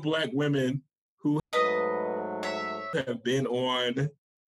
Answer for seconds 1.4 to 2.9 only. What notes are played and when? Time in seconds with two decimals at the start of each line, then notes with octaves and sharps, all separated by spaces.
1.53 G#2 F#3 A3 B4 D#5
2.43 C#5 E5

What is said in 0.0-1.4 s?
black women who